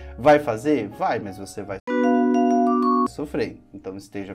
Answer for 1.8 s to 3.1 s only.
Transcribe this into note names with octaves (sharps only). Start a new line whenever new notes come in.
B3 D4 F#4 B4
F5
F5
F5
D6
C#6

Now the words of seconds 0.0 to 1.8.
Vai fazer? Vai, mas você vai